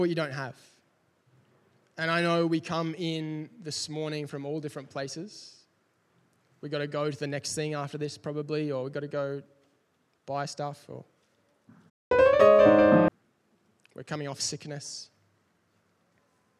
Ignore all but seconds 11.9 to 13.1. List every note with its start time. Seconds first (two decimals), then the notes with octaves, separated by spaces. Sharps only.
12.11 B4
12.19 C5
12.26 C#5
12.33 D5
12.39 G#3 C#5 D#5
12.59 C5 D5
12.65 G#2
12.78 C5 D5
12.92 F3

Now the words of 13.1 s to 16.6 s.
we're coming off sickness.